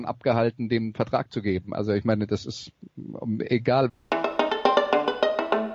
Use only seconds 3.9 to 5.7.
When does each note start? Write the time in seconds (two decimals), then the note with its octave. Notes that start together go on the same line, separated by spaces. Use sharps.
4.12 E3
4.24 E5
4.39 D#4
4.51 A4
4.65 C4
4.77 D5
4.93 D3
5.08 B4
5.23 D#5
5.39 E4
5.52 A3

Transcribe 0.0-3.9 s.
abgehalten, dem Vertrag zu geben? Also ich meine, das ist um, egal,